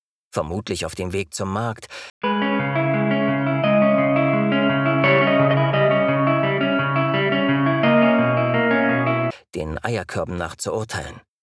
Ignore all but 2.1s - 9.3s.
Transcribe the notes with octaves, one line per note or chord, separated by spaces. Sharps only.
G#3 B4
C#4
C#3
E4
G#3
C#4
C#3
E4
G#3 D#5
C#4
C#3
E4
G#3
C#4
C#3
E4
G3 C#5
C#4
D#5
C#3
D#5
E4
G3 D#5
C#4
C#3
E4
G3
C#4
C#3
E4
G3
C#4
C#3
E4
A#3 D#5
C#4
B2
E4
A#3
C#4
B2
E4